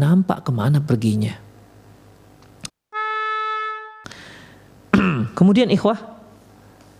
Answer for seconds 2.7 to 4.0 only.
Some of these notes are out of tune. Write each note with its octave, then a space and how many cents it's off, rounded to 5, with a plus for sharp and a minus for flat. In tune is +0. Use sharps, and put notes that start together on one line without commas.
A4 -25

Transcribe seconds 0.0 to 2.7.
nampak ke mana perginya.